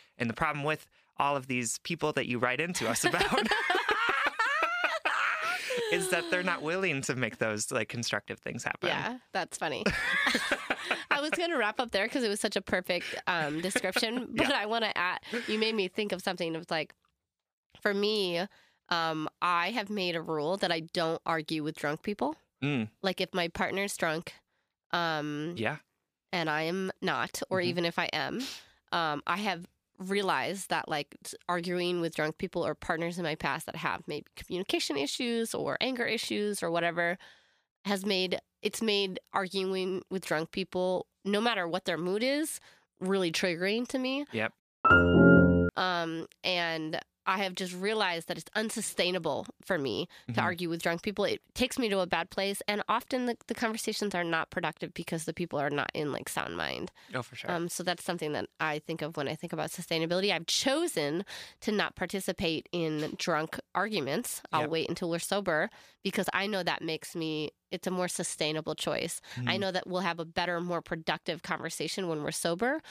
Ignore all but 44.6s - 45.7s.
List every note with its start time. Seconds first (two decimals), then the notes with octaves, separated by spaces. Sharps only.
44.85 E6
44.90 F2 F6
45.13 C3 F3 A3 C#4
45.36 F2